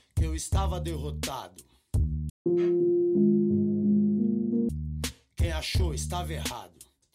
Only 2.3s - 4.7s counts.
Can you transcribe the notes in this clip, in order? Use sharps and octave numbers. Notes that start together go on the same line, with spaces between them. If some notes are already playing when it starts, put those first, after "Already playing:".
F3
F3
G#1
G#2
G#1
A#3
A#3